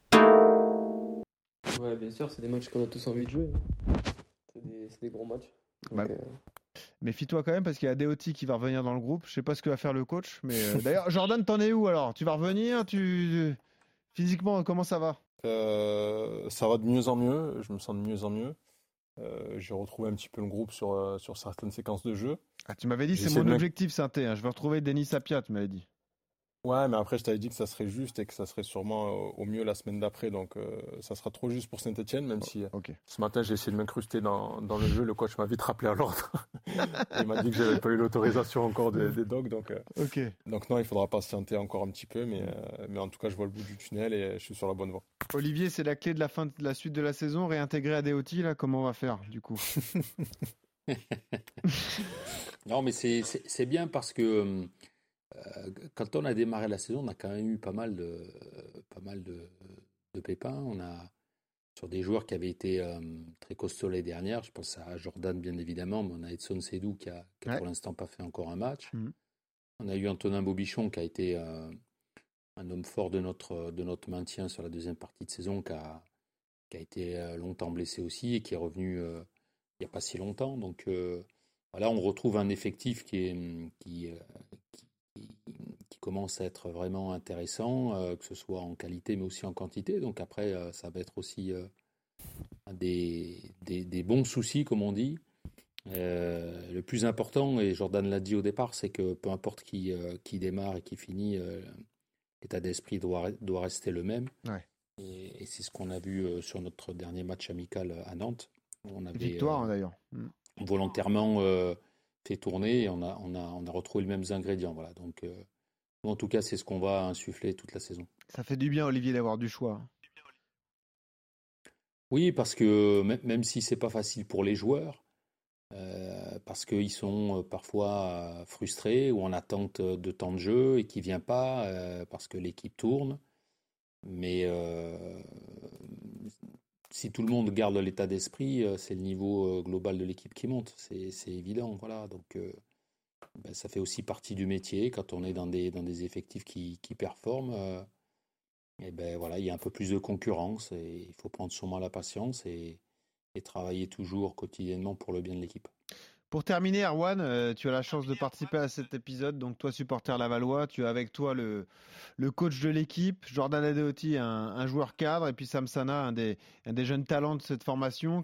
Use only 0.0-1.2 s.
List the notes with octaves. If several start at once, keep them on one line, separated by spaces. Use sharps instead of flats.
A3 A#3 D#4 E4 F#4 G4